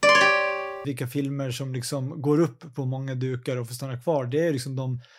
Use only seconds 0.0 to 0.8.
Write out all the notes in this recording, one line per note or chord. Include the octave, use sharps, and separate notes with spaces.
D5
C6
C#5
G4